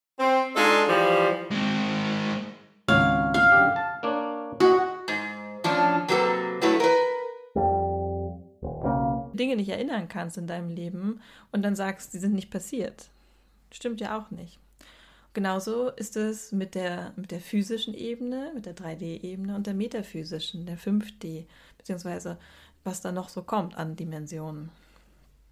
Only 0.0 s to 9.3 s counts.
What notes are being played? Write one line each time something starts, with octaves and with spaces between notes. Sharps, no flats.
C4
G#3 D4 D#4 F4 G#4 A4
E3 F3 G3
G#3 C4
G#1 C#2 C#5 F5
F5
F#2 D3 G4
A5
A#3 D4 C#5
F#4 G#4 D#5
G#2
A2 F3 C#4 D4
C3 F#3 A#3 G4 A4 B4
G2 F#3 A3 E4 B4
A#4 B4
F2 G3
D#1
B1 C#3 A#3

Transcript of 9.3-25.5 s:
Dinge nicht erinnern kannst in deinem Leben und dann sagst, sie sind nicht passiert. Stimmt ja auch nicht. Genauso ist es mit der, mit der physischen Ebene, mit der 3D-Ebene und der metaphysischen, der 5D, beziehungsweise was da noch so kommt an Dimensionen.